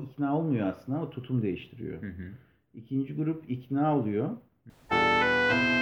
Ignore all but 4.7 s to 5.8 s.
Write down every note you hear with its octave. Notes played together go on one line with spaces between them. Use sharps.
E2 B2 G3 D4 F4 A4
B4
C2 B2 B3 E4 C5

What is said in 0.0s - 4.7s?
ikna olmuyor aslında ama tutum değiştiriyor. Hı hı. İkinci grup ikna oluyor. Hı